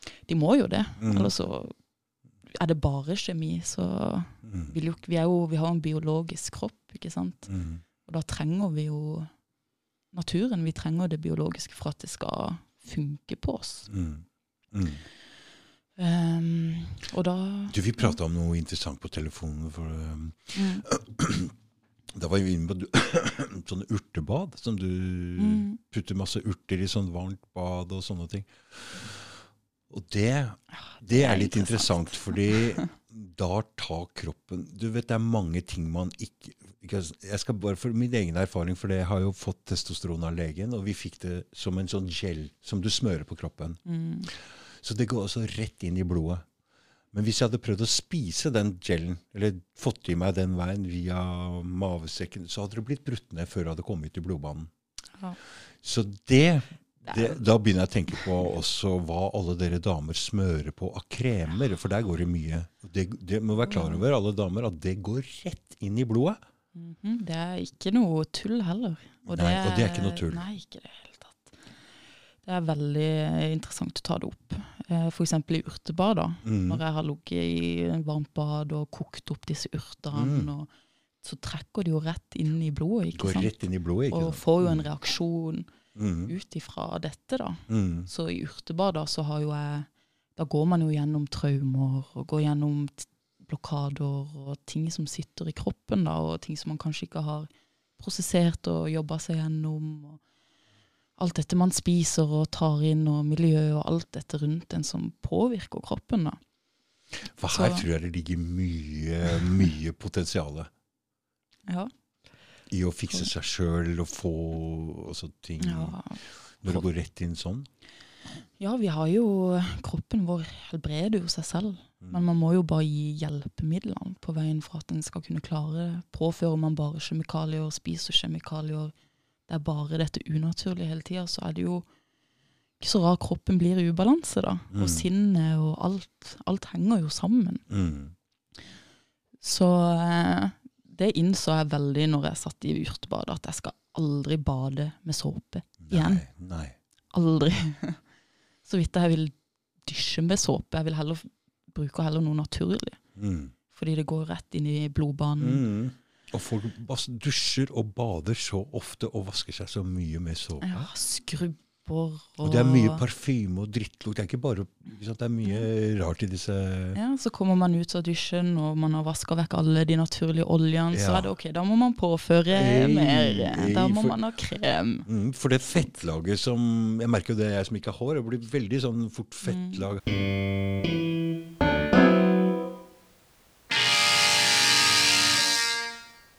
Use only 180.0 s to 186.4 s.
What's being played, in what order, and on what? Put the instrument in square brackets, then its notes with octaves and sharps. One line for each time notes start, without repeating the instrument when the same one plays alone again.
[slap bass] G2
E3
[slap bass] D2 [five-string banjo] D4
[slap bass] F#3 [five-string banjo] B3 C4 E4
[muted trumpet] A#3 [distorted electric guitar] D4 G#4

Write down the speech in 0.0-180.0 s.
De må jo det. Mm. Eller så er det bare kjemi, så Mm. vi, jo Vi, jo, vi har en biologisk kropp, ikke sant. Mm. Og da trenger vi jo naturen. Vi trenger det biologiske for at det skal funke på oss. Mm. Mm. Um, og da Du, Vi prata om noe interessant på telefonen. for um, mm, Da var vi inne på sånne urtebad. Som du mm, putter masse urter i sånn varmt bad og sånne ting. Og det, det er litt interessant, fordi da tar kroppen Du vet, det er mange ting man ikke ikke- jeg skal bare For min egen erfaring, for det jeg har jo fått testosteron av legen, og vi fikk det som en sånn gel som du smører på kroppen. mm, Så det går også rett inn i blodet. Men hvis jeg hadde prøvd å spise den gelen, eller fått i meg den veien via mavesekken, så hadde det blitt brutt ned før det hadde kommet i blodbanen. Ja. Så det, det Da begynner jeg å tenke på også hva alle dere damer smører på av kremer, for der går det mye. Det, det må være klar over, alle damer, at det går rett inn i blodet. Mhm, Det er ikke noe tull heller. Nei, og det er ikke noe tull. Nei, ikke i det hele tatt. Det er veldig interessant å ta det opp. F.eks. For eksempel i urtebad. da. Mm. Når jeg har ligget i varmt bad og kokt opp disse urtene, Mm. og, så trekker det jo rett inn i blodet. ikke Går sant? rett inn i blodet, ikke Og sant? får jo en reaksjon Mm. ut ifra dette, da. Mm. Så i urtebad da, så har jo jeg Da går man jo gjennom traumer og går gjennom blokader og ting som sitter i kroppen, da, og ting som man kanskje ikke har prosessert og jobba seg gjennom. Og alt dette man spiser og tar inn, og miljøet og alt dette rundt en som påvirker kroppen. da. For her Så- tror jeg det ligger mye, mye potensial Ja. i å fikse seg sjøl og få også ting ja. Når det går rett inn sånn. Ja, vi har jo Kroppen vår helbreder jo seg selv. Men man må jo bare gi hjelpemidlene på veien for at en skal kunne klare det. Påfører man bare kjemikalier, spiser kjemikalier, det er bare dette unaturlige hele tida, så er det jo ikke så rart kroppen blir i ubalanse, da. Mm. Og sinnet og alt. Alt henger jo sammen. Mm. Så eh, det innså jeg veldig når jeg satt i urtebadet, at jeg skal aldri bade med såpe. Igjen. Nei, nei. Aldri. Så vidt jeg vil dysje med såpe. Jeg vil heller bruke heller noe naturlig. Mm. Fordi det går rett inn i blodbanen. Mm. Og folk dusjer og bader så ofte og vasker seg så mye med såpe. Ja, skrubber og Og det er mye parfyme og drittlukt. Det er ikke bare? Det er mye rart i disse Ja, Så kommer man ut av dusjen, og man har vaska vekk alle de naturlige oljene. Så er det ok, da må man påføre Ei, mer. Da må for- man ha krem. mm, For det fettlaget som Jeg merker jo det, jeg som ikke har hår. Det blir veldig sånn fort fettlag